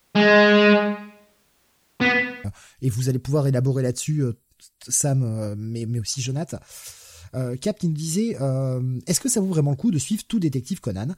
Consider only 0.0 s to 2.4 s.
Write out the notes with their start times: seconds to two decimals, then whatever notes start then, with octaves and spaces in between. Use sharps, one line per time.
0.15 G#3
2.01 B3